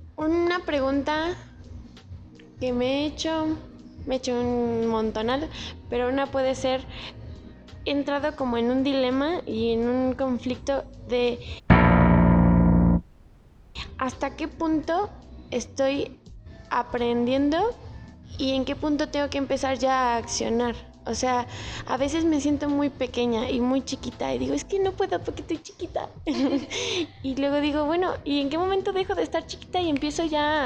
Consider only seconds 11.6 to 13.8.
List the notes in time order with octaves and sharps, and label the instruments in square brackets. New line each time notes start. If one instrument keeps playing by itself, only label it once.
[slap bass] A#1 E2 B2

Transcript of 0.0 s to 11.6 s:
una pregunta que me he hecho, me he hecho un montonal, pero una puede ser, he entrado como en un dilema y en un conflicto de